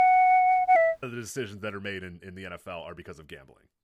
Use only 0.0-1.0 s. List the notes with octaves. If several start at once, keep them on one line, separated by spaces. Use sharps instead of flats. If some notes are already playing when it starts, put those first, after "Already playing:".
Already playing: F#5
F#5
E5